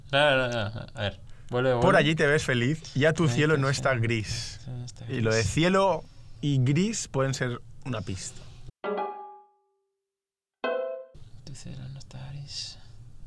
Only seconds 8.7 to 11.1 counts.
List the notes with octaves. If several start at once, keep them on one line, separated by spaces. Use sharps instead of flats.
G3 G#3
G4 G#5
B4 C5 E5